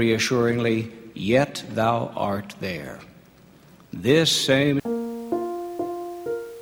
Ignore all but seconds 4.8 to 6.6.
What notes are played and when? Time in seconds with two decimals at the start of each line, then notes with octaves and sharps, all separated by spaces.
4.85 A#3
5.32 F4
5.79 F4
6.26 A#4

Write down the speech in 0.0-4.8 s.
reassuringly, Yet thou art there. This same